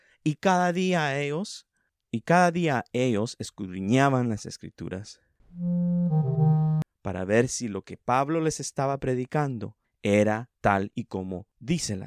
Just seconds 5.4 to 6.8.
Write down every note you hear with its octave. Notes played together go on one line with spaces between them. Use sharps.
F3
D#3
C3
D#3